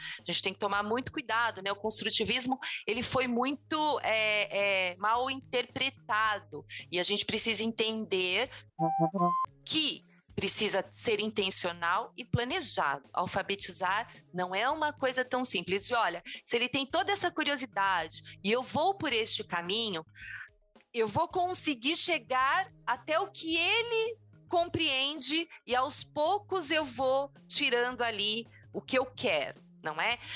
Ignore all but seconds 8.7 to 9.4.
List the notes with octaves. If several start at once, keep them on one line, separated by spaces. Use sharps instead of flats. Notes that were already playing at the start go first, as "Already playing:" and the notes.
E3 G5
E3
G3
F3 C6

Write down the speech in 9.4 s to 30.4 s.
que precisa ser intencional e planejado. Alfabetizar não é uma coisa tão simples. E olha, se ele tem toda essa curiosidade e eu vou por este caminho, eu vou conseguir chegar até o que ele compreende e aos poucos eu vou tirando ali o que eu quero não é?